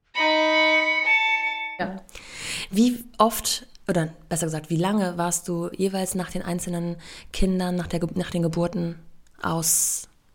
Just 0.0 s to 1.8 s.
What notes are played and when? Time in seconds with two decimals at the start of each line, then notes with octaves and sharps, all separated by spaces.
0.15 D#4 B5 C#7
1.04 A5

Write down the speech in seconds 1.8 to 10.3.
ja. Wie oft oder besser gesagt, wie lange warst du jeweils nach den einzelnen Kindern, nach, der, nach den Geburten aus